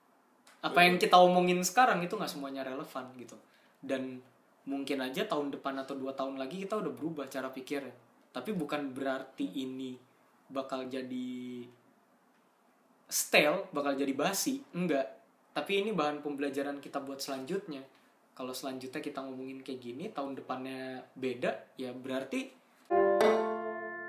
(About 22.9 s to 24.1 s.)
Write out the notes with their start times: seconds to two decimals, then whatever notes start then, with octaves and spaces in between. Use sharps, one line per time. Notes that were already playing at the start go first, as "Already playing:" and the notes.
Already playing: G3 F4
23.21 A3